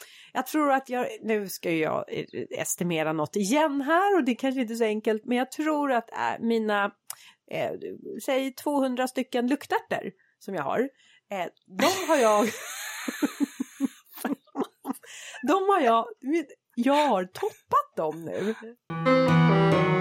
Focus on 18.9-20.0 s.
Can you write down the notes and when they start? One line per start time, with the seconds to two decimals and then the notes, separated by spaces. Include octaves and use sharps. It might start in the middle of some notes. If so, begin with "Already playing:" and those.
Already playing: E3
19.06 C4
19.27 E3 B3
19.50 G3
19.72 D#3 F#3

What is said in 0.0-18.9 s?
jag tror att jag, nu ska jag eh, estimera något igen här och det kanske inte är så enkelt, men jag tror att äh, mina, eh, säg 200 stycken luktärtor som jag har, eh, de har jag, de har jag, jag har toppat dem nu.